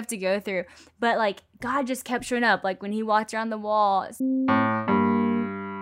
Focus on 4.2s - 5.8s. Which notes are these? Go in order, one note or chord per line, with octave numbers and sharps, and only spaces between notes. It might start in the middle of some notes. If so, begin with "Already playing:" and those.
Already playing: C4
A2
G2 A#3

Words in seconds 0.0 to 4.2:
have to go through. But like God just kept showing up. Like when he walked around the wall,